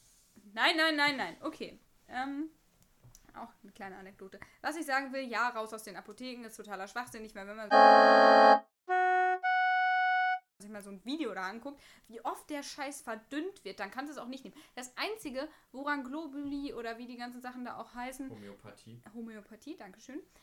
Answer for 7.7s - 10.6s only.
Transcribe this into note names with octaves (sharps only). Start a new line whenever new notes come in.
A3 C4 C#4 D#5 G#5 G6
F#4
F#5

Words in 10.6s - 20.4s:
sich mal so ein Video da anguckt, wie oft der Scheiß verdünnt wird, dann kannst du es auch nicht nehmen. Das Einzige, woran Globuli oder wie die ganzen Sachen da auch heißen, Homöopathie. Homöopathie, Dankeschön,